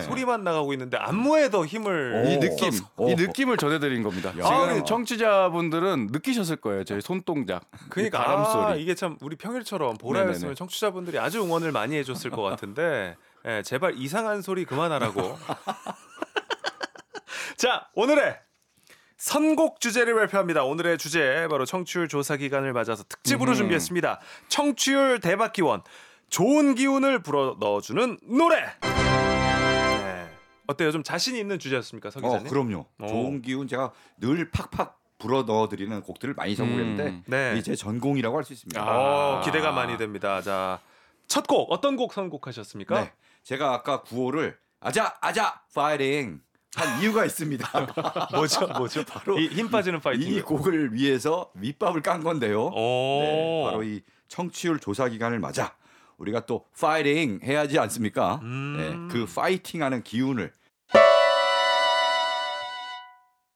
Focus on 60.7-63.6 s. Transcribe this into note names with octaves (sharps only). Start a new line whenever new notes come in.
C#5 D5 E5 F#5 B5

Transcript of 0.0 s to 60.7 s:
소리만 나가고 있는데 안무에 더 힘을 이 오. 느낌, 어. 이 느낌을 전해드린 겁니다. 야. 지금 청취자분들은 느끼셨을 거예요. 저희 손동작, 그러니까 이 바람 아, 소리. 이게 참 우리 평일처럼 보라였으면 네네네. 청취자분들이 아주 응원을 많이 해줬을 것 같은데 예, 제발 이상한 소리 그만하라고. 자 오늘의 선곡 주제를 발표합니다. 오늘의 주제 바로 청취율 조사 기간을 맞아서 특집으로 준비했습니다. 청취율 대박 기원 좋은 기운을 불어 넣어주는 노래. 네. 어때요? 좀 자신 있는 주제였습니까, 서 어, 기자님? 그럼요. 어. 좋은 기운 제가 늘 팍팍 불어 넣어드리는 곡들을 많이 선곡했는데 음, 네. 이제 전공이라고 할 수 있습니다. 어, 기대가 많이 됩니다. 자, 첫 곡 어떤 곡 선곡하셨습니까? 네. 제가 아까 구호를 아자 아자 파이팅 한 이유가 있습니다. 뭐죠, 뭐죠? 바로 이 힘 빠지는 파이팅. 이 곡을 위해서 밑밥을 깐 건데요. 오. 네, 바로 이 청취율 조사 기간을 맞아 우리가 또 파이팅 해야지 않습니까? 음. 네, 그 파이팅하는 기운을